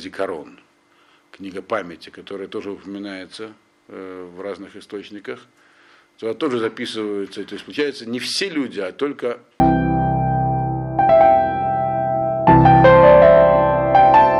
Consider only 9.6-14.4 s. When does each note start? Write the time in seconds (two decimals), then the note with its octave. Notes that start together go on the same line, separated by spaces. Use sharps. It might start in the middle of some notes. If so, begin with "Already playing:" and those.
Already playing: C2 C3 E3 G5
10.99 G5
11.09 E5
11.21 G5
12.47 C2 C3 E3 A5
12.65 G5
12.84 C5
13.03 D5
13.22 E5
13.95 G5
14.14 A5